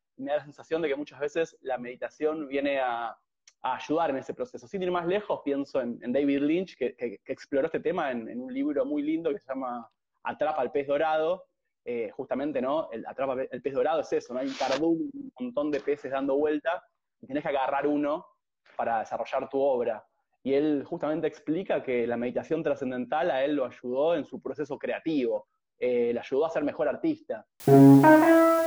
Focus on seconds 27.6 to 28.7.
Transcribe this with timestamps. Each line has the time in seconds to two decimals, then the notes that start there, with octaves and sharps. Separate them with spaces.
27.67 C#3
28.03 D#4
28.22 E4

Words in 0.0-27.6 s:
Me da la sensación de que muchas veces la meditación viene a, ayudar en ese proceso. Sin ir más lejos, pienso en, David Lynch, que, exploró este tema en, en, un libro muy lindo que se llama Atrapa al pez dorado, eh, justamente, ¿no? El, atrapa el pez dorado es eso, ¿no? Hay un cardún, un montón de peces dando vuelta, y tienes que agarrar uno para desarrollar tu obra. Y él justamente explica que la meditación trascendental a él lo ayudó en su proceso creativo, eh, le ayudó a ser mejor artista.